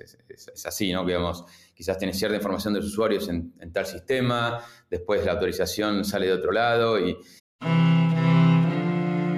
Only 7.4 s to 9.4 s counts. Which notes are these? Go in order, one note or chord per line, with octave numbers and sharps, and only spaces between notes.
C3 E3
C3 E3
D3 F3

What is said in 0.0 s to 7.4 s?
es, así, ¿no? Quizás tiene cierta información de los usuarios en, tal sistema, después la autorización sale de otro lado y,